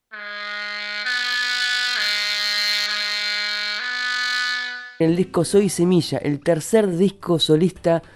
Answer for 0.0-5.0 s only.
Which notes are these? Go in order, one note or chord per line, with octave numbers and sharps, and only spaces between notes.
G#3
B3
G#3
G#3
B3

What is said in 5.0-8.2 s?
el disco Soy Semilla, el tercer disco solista